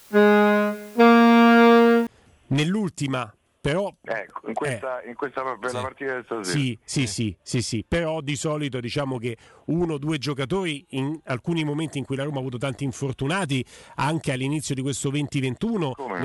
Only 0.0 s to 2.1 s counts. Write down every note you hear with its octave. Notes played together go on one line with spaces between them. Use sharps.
G#3
A#3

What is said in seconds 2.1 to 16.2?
nell'ultima, però Ecco, in questa, in questa per Sì. partita di stasera. Sì, sì, sì, sì, sì, però di solito diciamo che uno o due giocatori in alcuni momenti in cui la Roma ha avuto tanti infortunati, anche all'inizio di questo 2021 Come no?